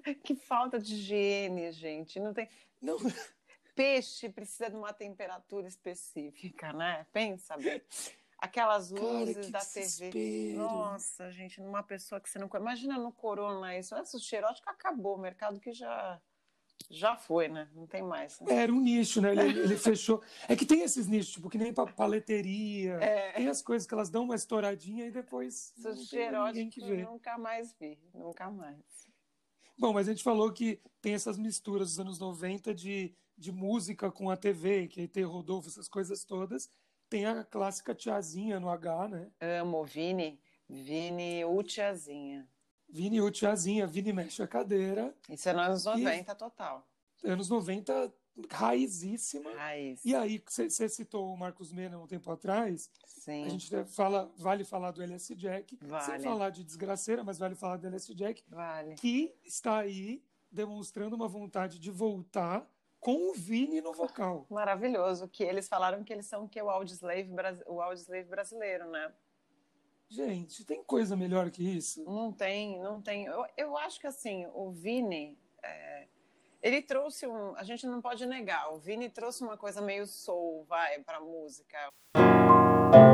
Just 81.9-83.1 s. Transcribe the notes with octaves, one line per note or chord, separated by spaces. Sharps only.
F#2 A#2 D#3
C6
A2 C3 E5